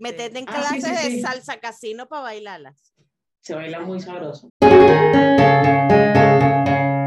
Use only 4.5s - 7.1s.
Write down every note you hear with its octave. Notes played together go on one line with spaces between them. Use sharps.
C#4 G#4
F#4
G#4
D#3
C#4
C#3 A4
C#3
G#3
C#3 A4
C#3
C#3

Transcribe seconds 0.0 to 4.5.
metete en Ah, sí, clases sí, de salsa casino para bailarlas. Se baila muy sabroso.